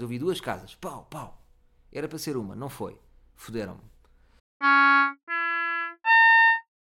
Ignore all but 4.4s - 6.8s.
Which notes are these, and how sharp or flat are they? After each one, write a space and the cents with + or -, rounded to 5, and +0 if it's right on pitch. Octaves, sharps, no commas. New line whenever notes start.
C#4 +5
E4 +35
A#5 -40